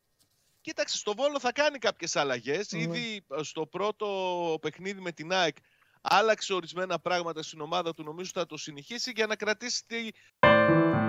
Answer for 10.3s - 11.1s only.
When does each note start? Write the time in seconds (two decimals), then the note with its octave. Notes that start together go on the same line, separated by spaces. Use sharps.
10.43 A2 C5 D5
10.68 E3
10.93 A2